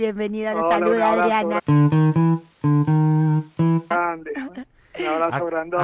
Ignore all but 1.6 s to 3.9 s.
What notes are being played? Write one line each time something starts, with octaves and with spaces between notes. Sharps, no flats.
D3
D#3
E3
D3
D#3
E3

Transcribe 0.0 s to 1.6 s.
Bienvenido, un saluda abrazo Adriana.